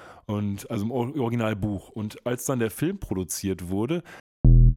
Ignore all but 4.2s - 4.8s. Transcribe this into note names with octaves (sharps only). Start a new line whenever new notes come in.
E1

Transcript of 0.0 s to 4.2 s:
Und also im Or- Originalbuch. Und als dann der Film produziert wurde,